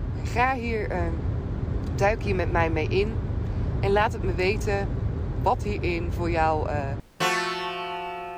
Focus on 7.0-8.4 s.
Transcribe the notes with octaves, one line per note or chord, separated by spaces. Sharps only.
F3 A3 F#4